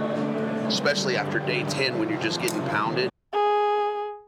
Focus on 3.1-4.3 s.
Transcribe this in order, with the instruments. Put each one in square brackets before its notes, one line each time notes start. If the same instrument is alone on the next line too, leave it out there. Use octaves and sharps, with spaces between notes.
[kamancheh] G#4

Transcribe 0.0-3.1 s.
especially after day ten when you're just getting pounded.